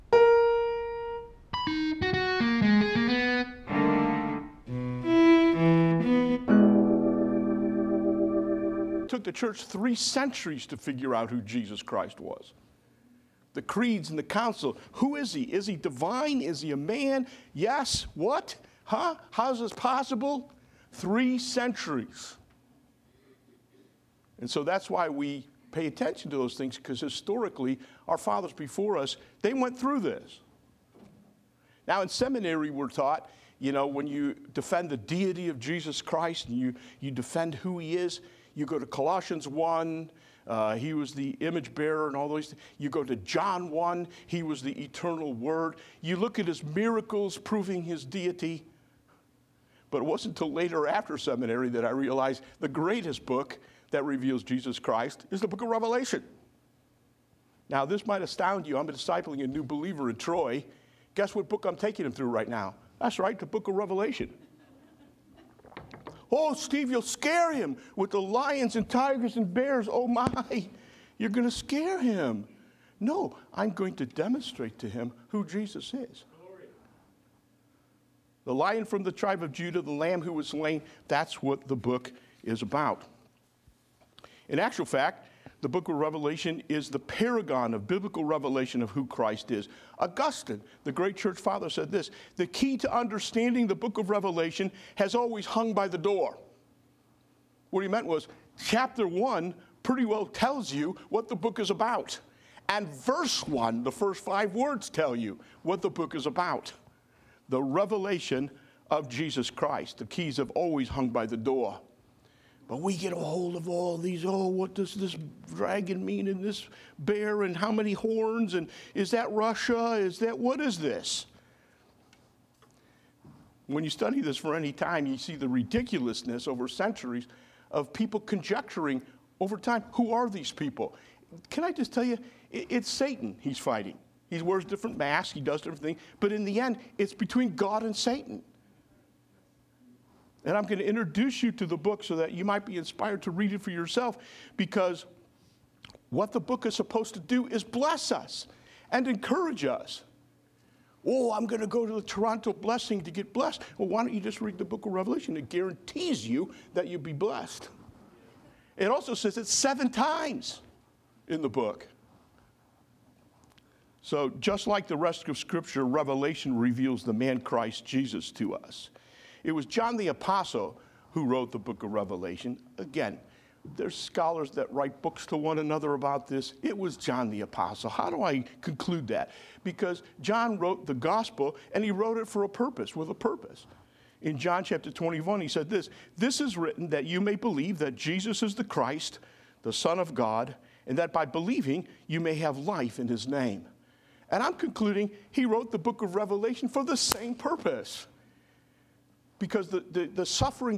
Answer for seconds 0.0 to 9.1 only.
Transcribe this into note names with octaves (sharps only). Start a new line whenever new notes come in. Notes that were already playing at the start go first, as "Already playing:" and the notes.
A#4
B5
D#4
F#4
F#4
A#3
G#3
G#4
A#3
B3
D3 D#3 G3 A3 A#3
B2
E4
E3
B3
B2 G#3 E4 G4 D5 F#6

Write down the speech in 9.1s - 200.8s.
took the church three centuries to figure out who Jesus Christ was. The creeds and the council. Who is he? Is he divine? Is he a man? Yes. What? Huh? How's this possible? Three centuries. And so that's why we pay attention to those things because historically, our fathers before us, they went through this. Now, in seminary, we're taught, you know, when you defend the deity of Jesus Christ and you, you defend who he is, you go to Colossians 1, uh, he was the image bearer and all those things. You go to John 1, he was the eternal word. You look at his miracles proving his deity. But it wasn't until later after seminary that I realized the greatest book that reveals Jesus Christ is the book of Revelation. Now, this might astound you. I'm discipling a new believer in Troy. Guess what book I'm taking him through right now? That's right, the book of Revelation. Oh, Steve, you'll scare him with the lions and tigers and bears. Oh, my, you're going to scare him. No, I'm going to demonstrate to him who Jesus is. The lion from the tribe of Judah, the lamb who was slain, that's what the book is about. In actual fact, the book of Revelation is the paragon of biblical revelation of who Christ is. Augustine, the great church father, said this The key to understanding the book of Revelation has always hung by the door. What he meant was, chapter one pretty well tells you what the book is about. And verse 1, the first five words tell you what the book is about the revelation of Jesus Christ. The keys have always hung by the door. But we get a hold of all these, oh, what does this dragon mean and this bear and how many horns and is that Russia? Is that, what is this? When you study this for any time, you see the ridiculousness over centuries of people conjecturing over time who are these people? Can I just tell you, it's Satan he's fighting. He wears different masks, he does different things, but in the end, it's between God and Satan. And I'm going to introduce you to the book so that you might be inspired to read it for yourself because what the book is supposed to do is bless us and encourage us. Oh, I'm going to go to the Toronto blessing to get blessed. Well, why don't you just read the book of Revelation? It guarantees you that you'll be blessed. It also says it seven times in the book. So, just like the rest of Scripture, Revelation reveals the man Christ Jesus to us. It was John the Apostle who wrote the book of Revelation. Again, there's scholars that write books to one another about this. It was John the Apostle. How do I conclude that? Because John wrote the gospel and he wrote it for a purpose, with a purpose. In John chapter 21, he said this This is written that you may believe that Jesus is the Christ, the Son of God, and that by believing you may have life in his name. And I'm concluding he wrote the book of Revelation for the same purpose because the, the, the, suffering